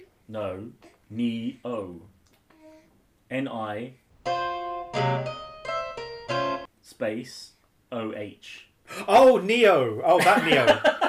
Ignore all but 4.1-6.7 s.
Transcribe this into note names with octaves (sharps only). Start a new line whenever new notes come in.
F4 F#4 C5
C3 F#3 G#3 A#3
D#5
C5 E5
A#4
A3 C#4 F4 C5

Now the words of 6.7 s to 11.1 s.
space O H. Oh, Neo. Oh, that